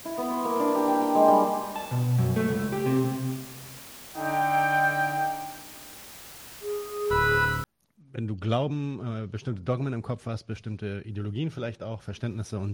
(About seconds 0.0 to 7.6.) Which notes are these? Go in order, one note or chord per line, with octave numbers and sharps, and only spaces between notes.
E4
B3
C6
A#3
D4
G4
G5
G5
G#3
G3
A5
B2
F#2
A3
C#2
G4
C3
D3 D#4 G5
G#4
D1 B4 B5 E6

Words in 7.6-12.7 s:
wenn du Glauben, äh, bestimmte Dogmen im Kopf hast, bestimmte Ideologien vielleicht auch, Verständnisse und